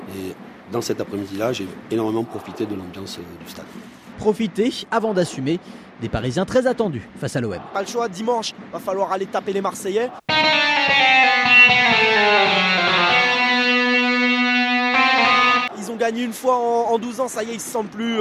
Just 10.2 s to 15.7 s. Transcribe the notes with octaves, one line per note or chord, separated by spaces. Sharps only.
D#4
D#4
D4
C#4
C#4
C4
B3
B3
B3
A#3
A3
G#3
G3
F#3
F3
F#3
F3
B3
C4
A#3
B3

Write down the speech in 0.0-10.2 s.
Et dans cet après-midi-là, j'ai énormément profité de l'ambiance euh, du stade. Profiter avant d'assumer des Parisiens très attendus face à l'OM. Pas le choix, dimanche, va falloir aller taper les Marseillais.